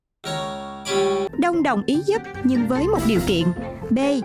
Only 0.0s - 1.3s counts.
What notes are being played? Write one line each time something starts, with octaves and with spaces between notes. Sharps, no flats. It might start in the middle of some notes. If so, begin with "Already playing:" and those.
C#2 A#4 C#5 A#5
C#2 G3 C#4 C#5 B5 D6